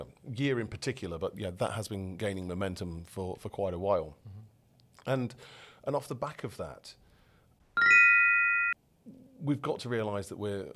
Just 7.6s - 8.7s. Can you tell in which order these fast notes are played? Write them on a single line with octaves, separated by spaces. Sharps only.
F6 A#6 B6 D#7